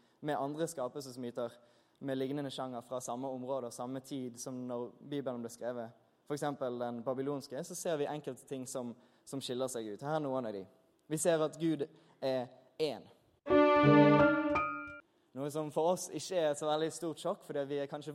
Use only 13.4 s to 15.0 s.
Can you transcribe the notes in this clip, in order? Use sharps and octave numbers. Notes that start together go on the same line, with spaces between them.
D4 F#4
D3 G#3 A#4
D#4 F6
D#6 D7